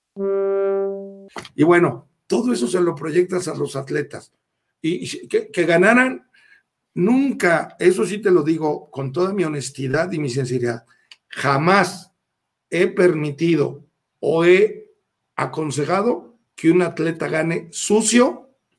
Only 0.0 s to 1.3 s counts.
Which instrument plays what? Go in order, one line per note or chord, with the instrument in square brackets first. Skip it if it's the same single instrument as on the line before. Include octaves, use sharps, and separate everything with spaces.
[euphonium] G3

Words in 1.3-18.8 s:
Y bueno, todo eso se lo proyectas a los atletas. Y que, ganaran, nunca, eso sí te lo digo con toda mi honestidad y mi sinceridad, jamás he permitido o he aconsejado que un atleta gane sucio